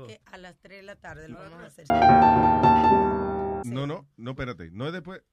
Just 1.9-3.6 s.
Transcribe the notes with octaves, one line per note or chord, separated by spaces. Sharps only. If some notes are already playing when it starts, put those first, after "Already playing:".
Already playing: D#2 A2 F5
G5
D#2
A5
D#2
A5
D#2 A5
A5
G3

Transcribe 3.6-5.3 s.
No, no, no, espérate. No es después.